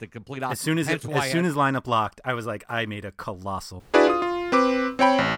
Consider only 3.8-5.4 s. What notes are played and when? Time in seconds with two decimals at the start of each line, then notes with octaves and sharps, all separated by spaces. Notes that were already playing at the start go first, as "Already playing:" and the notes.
3.94 D4 E4 F#4 G#4 B4 D5
4.07 F4 D#6
4.22 F4
4.52 C4 B4 D6
4.99 C4 C#5 G5 B5
5.18 A1